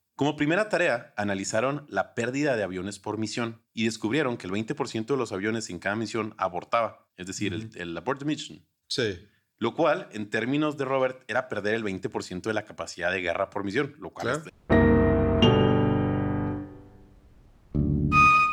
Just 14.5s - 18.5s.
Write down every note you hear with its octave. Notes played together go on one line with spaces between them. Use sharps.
F#1 C2 D#3 A#3 A#6
G1 B2 G3 A4 F7 G7
F#1 D2
D#6